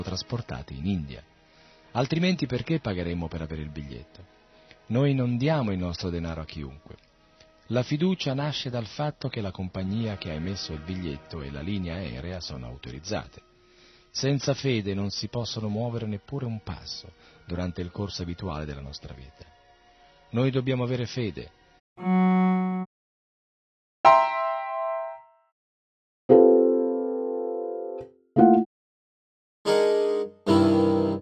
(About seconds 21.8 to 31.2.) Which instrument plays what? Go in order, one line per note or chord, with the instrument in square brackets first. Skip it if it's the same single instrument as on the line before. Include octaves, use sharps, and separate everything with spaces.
[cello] F#3
[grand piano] E5 G5 A#5 C6
[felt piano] C4 F4 G4 A4 B4
A3 A#3 E4 F4 F#5
[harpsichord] G#3 D4 D#4 G#4 A#4 F#5
G2 C3 D#3 E3 A#3 E4